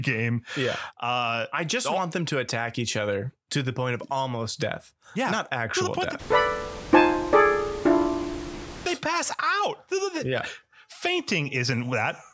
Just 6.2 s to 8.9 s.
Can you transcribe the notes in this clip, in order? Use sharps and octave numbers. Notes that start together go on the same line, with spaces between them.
A4 B4 D5 B5
D#4 F4 C5 G#5 A5
G#4 A4 D5
D4 E4 F4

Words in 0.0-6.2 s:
game. Yeah, Uh I just want them to attack each other to the point of almost death. yeah. not to actual the point death.